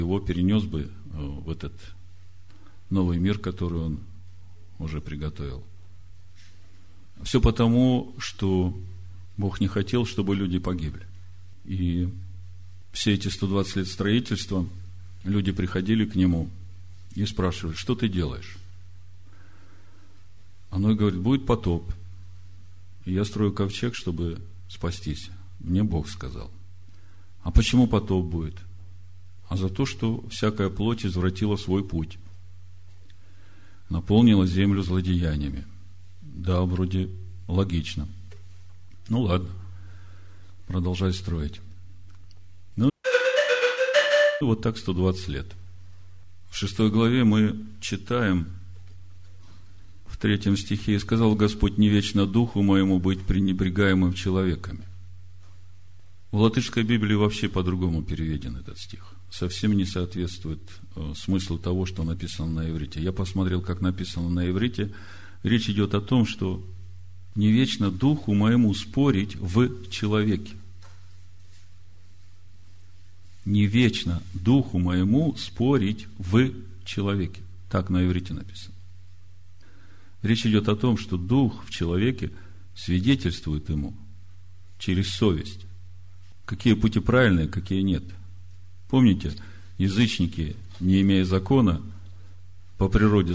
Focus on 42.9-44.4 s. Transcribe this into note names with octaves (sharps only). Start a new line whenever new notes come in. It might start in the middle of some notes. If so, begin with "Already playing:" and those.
C5
B4
C5
D5
B4
B4
C5
D5
D5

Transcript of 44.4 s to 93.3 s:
и вот так 120 лет. В шестой главе мы читаем третьем стихе, «И сказал Господь, не вечно духу моему быть пренебрегаемым человеками». В латышской Библии вообще по-другому переведен этот стих. Совсем не соответствует э, смыслу того, что написано на иврите. Я посмотрел, как написано на иврите– речь идет о том, что не вечно духу моему спорить в человеке. Не вечно духу моему спорить в человеке. Так на иврите написано. Речь идет о том, что дух в человеке свидетельствует ему через совесть. Какие пути правильные, какие нет. Помните, язычники, не имея закона, по природе